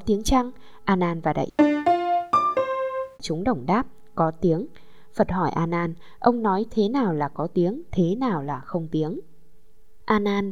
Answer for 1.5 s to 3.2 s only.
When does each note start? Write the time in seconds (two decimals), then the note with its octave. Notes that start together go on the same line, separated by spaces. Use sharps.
1.59 D4
1.86 F4
2.33 D6
2.57 C5